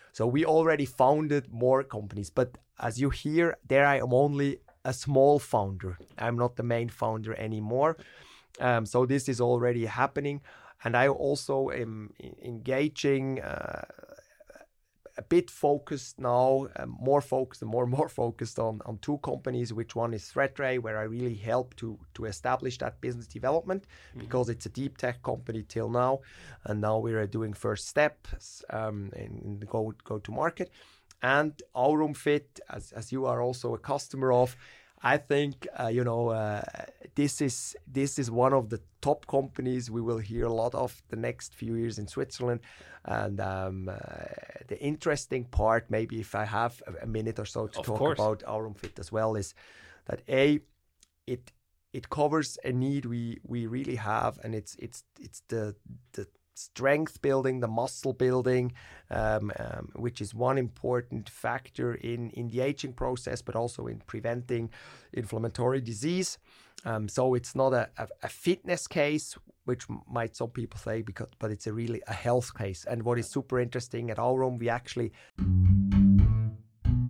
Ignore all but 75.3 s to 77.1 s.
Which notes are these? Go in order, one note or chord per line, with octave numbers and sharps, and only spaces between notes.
F#2
G2
G2
A2
B2